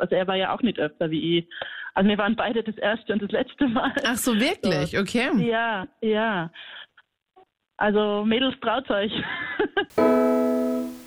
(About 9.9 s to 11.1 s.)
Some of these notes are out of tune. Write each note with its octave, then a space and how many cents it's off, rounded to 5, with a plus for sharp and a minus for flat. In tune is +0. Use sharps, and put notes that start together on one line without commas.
B3 +25 E4 -20 G#4 +45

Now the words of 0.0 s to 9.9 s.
Also er war ja auch nicht öfter wie ich. Also wir waren beide das erste und das letzte Mal. Ach so, wirklich? So. Okay. Ja, ja. Also Mädels, traut euch.